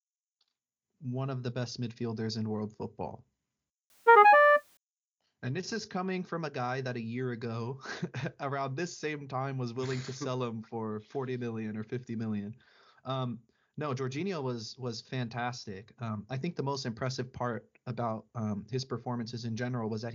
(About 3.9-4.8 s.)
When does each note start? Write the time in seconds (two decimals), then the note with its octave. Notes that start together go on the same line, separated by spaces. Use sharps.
4.07 A#4
4.16 G#4
4.24 G#5
4.33 D5